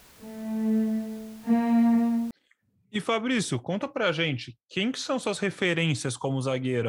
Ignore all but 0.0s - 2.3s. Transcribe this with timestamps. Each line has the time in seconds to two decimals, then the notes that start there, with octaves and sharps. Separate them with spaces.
0.18 A3
1.46 A#3